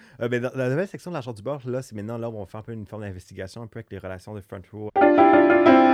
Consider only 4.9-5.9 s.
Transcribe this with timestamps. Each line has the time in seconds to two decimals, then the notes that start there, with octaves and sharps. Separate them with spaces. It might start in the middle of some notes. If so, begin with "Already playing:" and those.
4.96 G4
5.01 D4 F4
5.18 E4 G4
5.33 D4 F4
5.50 D4 F4
5.66 C4 E4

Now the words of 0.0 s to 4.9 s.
Euh, ben, dans la nouvelle section de l'argent du bord, là, c'est maintenant là où on fait un peu une forme d'investigation, un peu avec les relations de Front Row